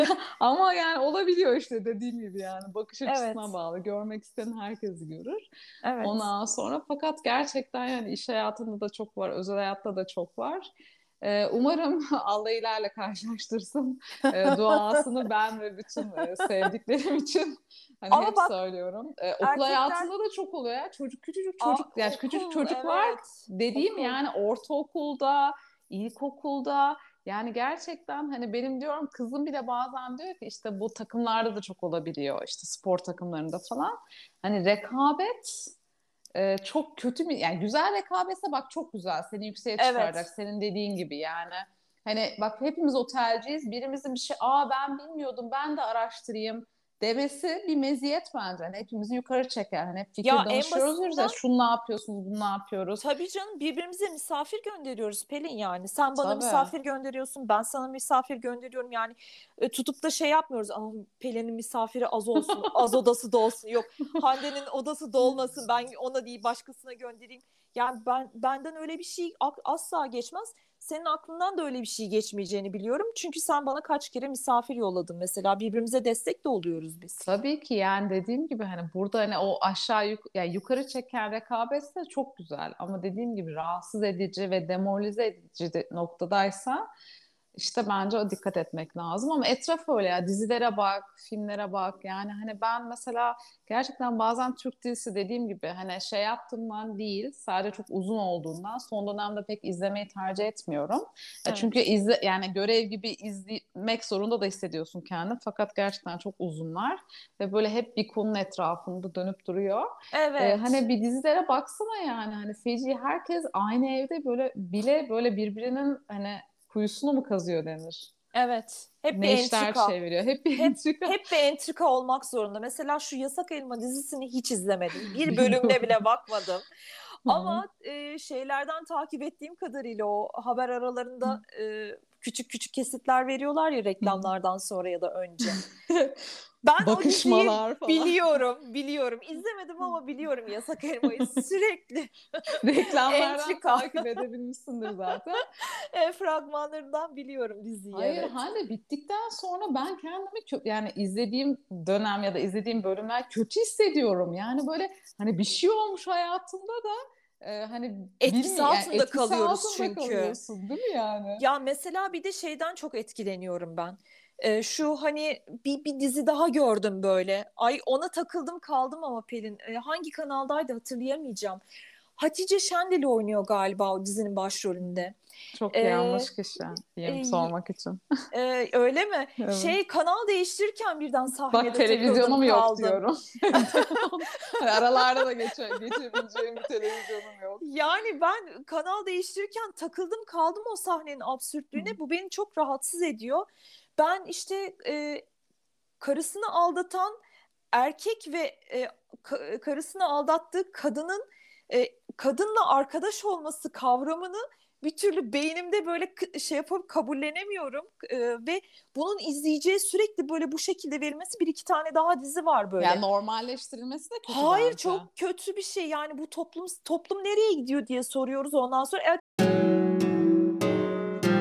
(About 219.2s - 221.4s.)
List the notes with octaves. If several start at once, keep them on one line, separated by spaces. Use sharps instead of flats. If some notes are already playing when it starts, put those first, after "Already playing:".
E2 C3 E3 F#3 G#3
G#2 E3
F#2 D#3 F#3 G#3
D#3 F3 G3